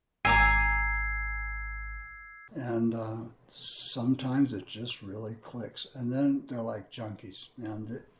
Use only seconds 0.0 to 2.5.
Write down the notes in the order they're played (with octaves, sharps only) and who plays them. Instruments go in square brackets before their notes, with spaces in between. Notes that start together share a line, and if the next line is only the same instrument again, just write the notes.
[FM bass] G#1 [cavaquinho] G#5 A#5 D6 [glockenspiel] E6 G#6 C7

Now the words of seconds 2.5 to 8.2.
And uh, sometimes it just really clicks. And then they're like junkies, and